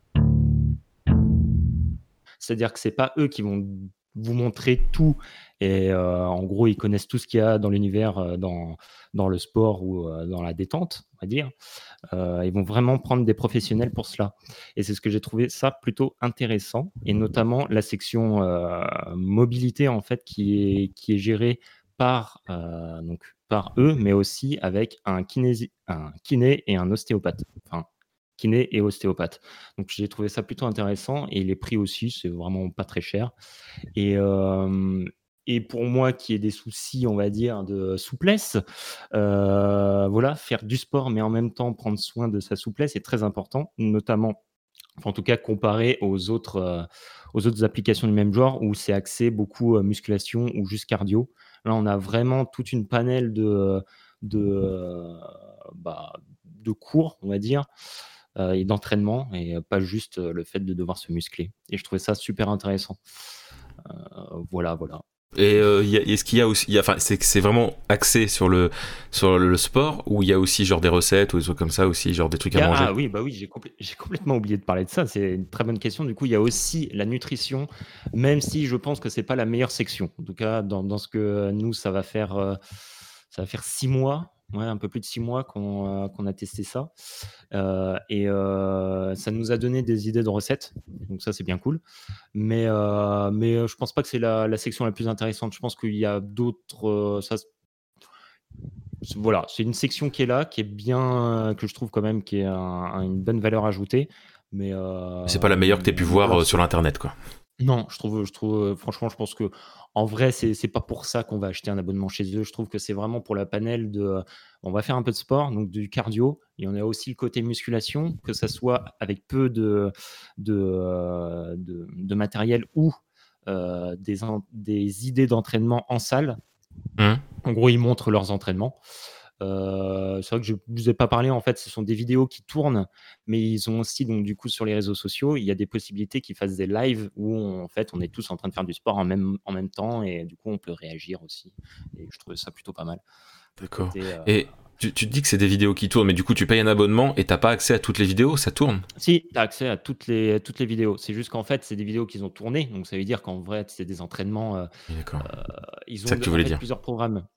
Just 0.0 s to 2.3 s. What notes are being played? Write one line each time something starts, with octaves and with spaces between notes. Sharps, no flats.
D2 A2
D#1 B1 E2 A3